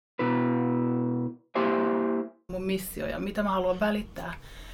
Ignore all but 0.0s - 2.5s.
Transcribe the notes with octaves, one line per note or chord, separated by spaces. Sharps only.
B2 E4 B4
A#3 E4 G4 C5 E5 G#5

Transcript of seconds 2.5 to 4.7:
mun missio ja mitä mä haluan välittää,